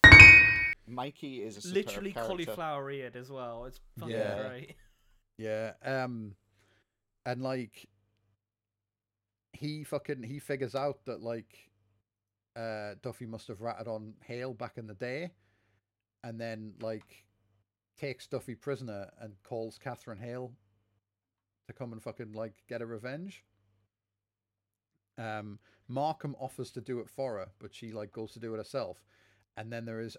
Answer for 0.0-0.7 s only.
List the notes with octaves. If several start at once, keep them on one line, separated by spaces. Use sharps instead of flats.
A#6
C#7
D#7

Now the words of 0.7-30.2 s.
Mikey is a Literally cauliflower eared as well. It's fucking Yeah. great. Yeah. Um and like he fucking he figures out that like uh Duffy must have ratted on Hale back in the day and then like takes Duffy prisoner and calls Catherine Hale to come and fucking like get a revenge. Um Markham offers to do it for her, but she like goes to do it herself. And then there is